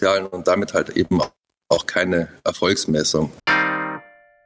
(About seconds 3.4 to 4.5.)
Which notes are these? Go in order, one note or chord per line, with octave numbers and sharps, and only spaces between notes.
D#3 G3 C4 D#4 D5 F5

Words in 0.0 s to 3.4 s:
und damit halt eben auch keine Erfolgsmessung.